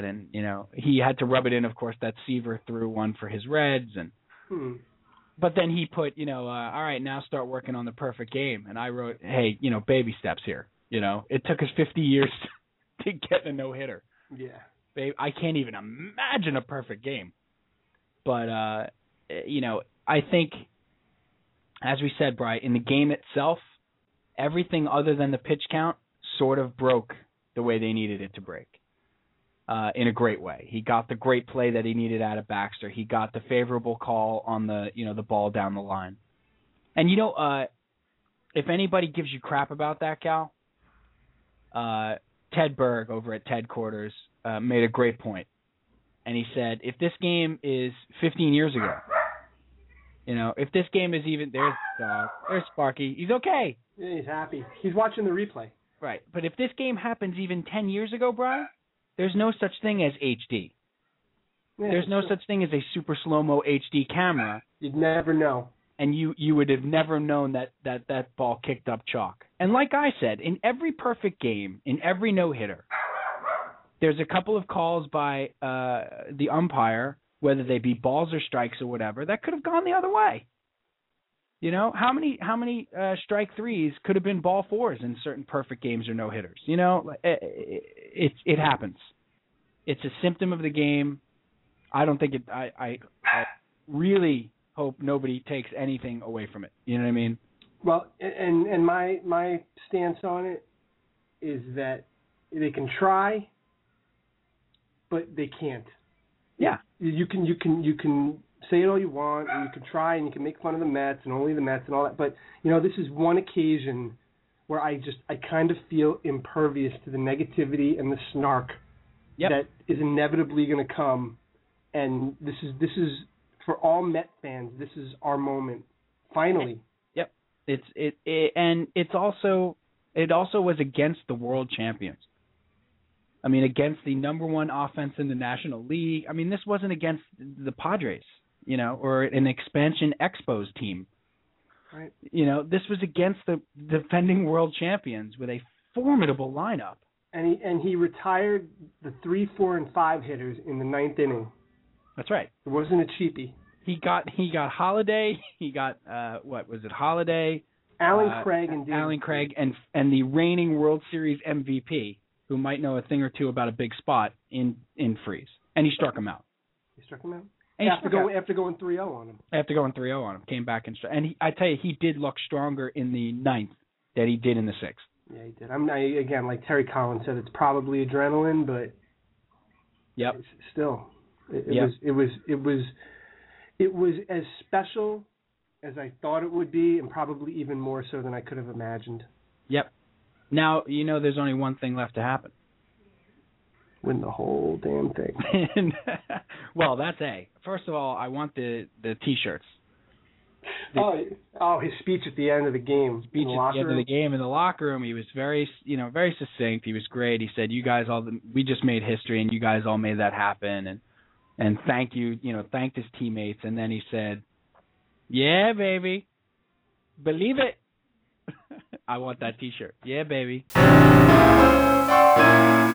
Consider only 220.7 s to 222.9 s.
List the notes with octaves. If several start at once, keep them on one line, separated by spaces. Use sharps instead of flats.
A1 C3 F#3 C#4 D4 C#5
C#2 A#2 C#3 E4 F4
C#4 C5 E6
D5 F#5 G5 C6 C#6 E6
A#2 A#3 C#4 E4 G#6 D#7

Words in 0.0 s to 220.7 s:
and, you know, he had to rub it in of course that Seaver threw one for his Reds and hmm. but then he put, you know, uh, all right, now start working on the perfect game. And I wrote, hey, you know, baby steps here. You know, it took us 50 years to get a no hitter. Yeah. Babe, I can't even imagine a perfect game. But uh you know, I think, as we said, Bry, in the game itself, everything other than the pitch count sort of broke the way they needed it to break. Uh, in a great way. He got the great play that he needed out of Baxter. He got the favorable call on the you know the ball down the line. And you know, uh, if anybody gives you crap about that, Cal, uh, Ted Berg over at Ted Quarters uh, made a great point and he said, if this game is 15 years ago, you know, if this game is even there's dog, there's Sparky, he's okay. Yeah, he's happy. He's watching the replay. Right, but if this game happens even 10 years ago, Brian, there's no such thing as HD. Yeah, there's no true. such thing as a super slow mo HD camera, You'd never know. and you you would have never known that that that ball kicked up chalk. And like I said, in every perfect game, in every no hitter, there's a couple of calls by uh, the umpire, whether they be balls or strikes or whatever, that could have gone the other way. You know how many how many uh, strike threes could have been ball fours in certain perfect games or no hitters. You know, it, it it it happens. It's a symptom of the game. I don't think it. I I, I really hope nobody takes anything away from it. You know what I mean? Well, and and my my stance on it is that they can try, but they can't. Yeah. You can you can you can say it all you want, and you can try, and you can make fun of the Mets and only the Mets and all that. But you know, this is one occasion where I just I kind of feel impervious to the negativity and the snark Yep. that is inevitably going to come. And this is this is for all Met fans. This is our moment. Finally, Yep. It's it, it and it's also it also was against the world champions. I mean, against the number one offense in the National League. I mean, this wasn't against the Padres, you know, or an expansion Expos team. Right. You know, this was against the defending world champions with a formidable lineup. and he and he retired the three, four, and five hitters in the ninth inning. That's right. It wasn't a cheapie. He got he got Holliday. He got uh what was it? Holliday, Allen Uh, Craig and David Allen Craig, and and the reigning World Series MVP, who might know a thing or two about a big spot in in Freese, and he struck him out. He struck him out And after struck out. going after going 3-0 on him. after going 3-0 on him, came back and. And he, I tell you, he did look stronger in the ninth than he did in the sixth. Yeah, he did. I'm I, again like Terry Collins said, it's probably adrenaline, but Yep. still, it, it Yep. was it was it was it was as special as I thought it would be, and probably even more so than I could have imagined. Yep. Now you know there's only one thing left to happen. Win the whole damn thing. And, well, that's a. First of all, I want the the t-shirts. The- Oh, oh, his speech at the end of the game. speech the at the end of the game in the locker room. He was very, you know, very succinct. He was great. He said, "You guys all, we just made history, and you guys all made that happen." And and thank you, you know, thanked his teammates. And then he said, "Yeah, baby, believe it." I want that T-shirt. Yeah, baby,